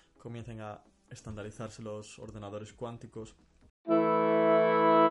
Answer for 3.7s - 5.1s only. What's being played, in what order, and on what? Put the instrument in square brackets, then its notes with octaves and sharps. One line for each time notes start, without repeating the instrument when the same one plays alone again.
[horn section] E3 A3 E4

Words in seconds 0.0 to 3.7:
comiencen a estandarizarse los ordenadores cuánticos,